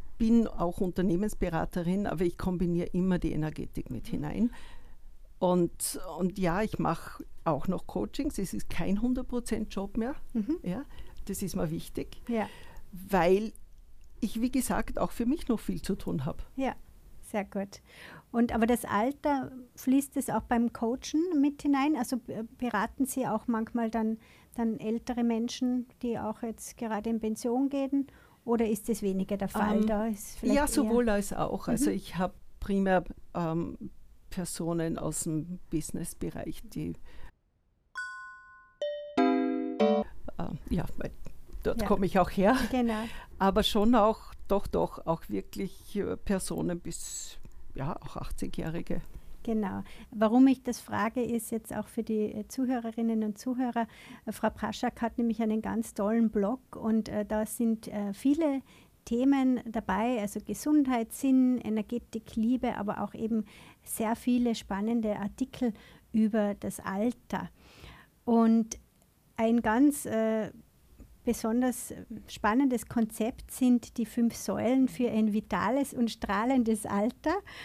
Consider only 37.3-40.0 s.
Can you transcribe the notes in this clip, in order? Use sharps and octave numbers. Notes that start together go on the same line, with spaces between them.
C6 F#6
D5
C4 D#4 G4 B4 F5
G#3 A3 A4 D5 F#5 B5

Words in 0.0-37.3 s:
bin auch Unternehmensberaterin, aber ich kombiniere immer die Energetik mit hinein. Und, und ja, ich mache auch noch Coachings. Es ist kein 100% Job mehr. Mhm. Ja, das ist mir wichtig, ja. weil ich, wie gesagt, auch für mich noch viel zu tun habe. Ja, sehr gut. Und aber das Alter, fließt es auch beim Coachen mit hinein? Also beraten Sie auch manchmal dann, dann ältere Menschen, die auch jetzt gerade in Pension gehen? Oder ist das weniger der Fall? Ähm, da ja, sowohl als auch. Also mhm. ich habe primär ähm, Personen aus dem Businessbereich, die